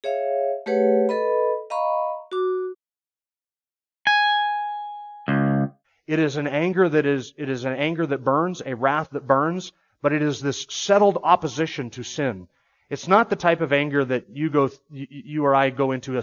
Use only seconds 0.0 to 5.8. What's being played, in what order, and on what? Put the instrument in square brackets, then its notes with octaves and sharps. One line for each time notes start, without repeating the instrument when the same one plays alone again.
[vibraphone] G#4 C#5 E5 F5
A3 G4 G#4 B4 C#5 F#5
A4 B4 D#5 B5
D#5 F5 A#5 B5 C#6
F#4 D6
[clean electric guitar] G#5
C#2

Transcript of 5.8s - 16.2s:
It is an anger that is, it is an anger that burns, a wrath that burns, but it is this settled opposition to sin. It's not the type of anger that you go, you or I go into a